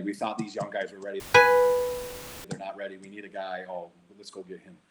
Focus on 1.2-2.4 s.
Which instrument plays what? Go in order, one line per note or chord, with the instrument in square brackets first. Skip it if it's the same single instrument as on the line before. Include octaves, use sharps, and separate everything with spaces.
[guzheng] B4 G#5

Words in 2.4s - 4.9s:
They're not ready. We need a guy. Oh, let's go get him.